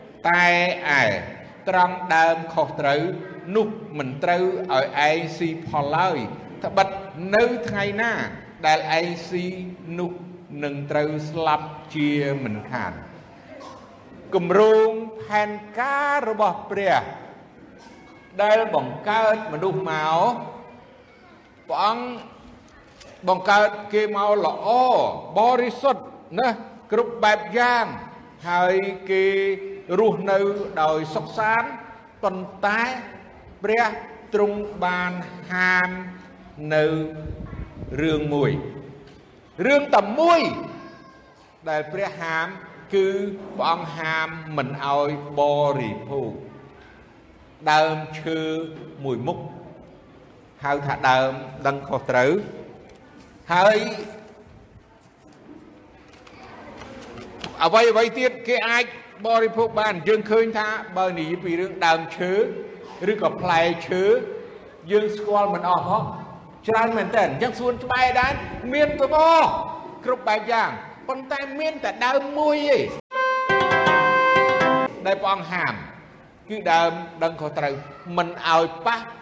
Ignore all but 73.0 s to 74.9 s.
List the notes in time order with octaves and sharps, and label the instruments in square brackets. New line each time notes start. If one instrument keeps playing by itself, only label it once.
[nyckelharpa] C5
[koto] G4 [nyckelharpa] C5
[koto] F#4
E4 G4
D#4 F#4
G4
F#4
C4 E4